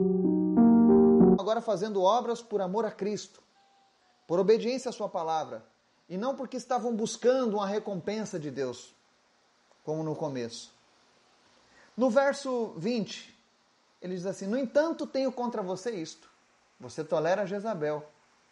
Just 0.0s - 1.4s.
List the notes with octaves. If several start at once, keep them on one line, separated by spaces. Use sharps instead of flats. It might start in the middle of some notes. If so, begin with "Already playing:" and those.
Already playing: F#3 G4
D#4
A#3
G4
F#3